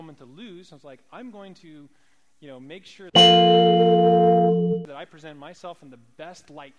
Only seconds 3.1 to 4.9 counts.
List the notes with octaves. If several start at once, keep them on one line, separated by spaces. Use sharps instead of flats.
F3 A#3 F4 A4 F#7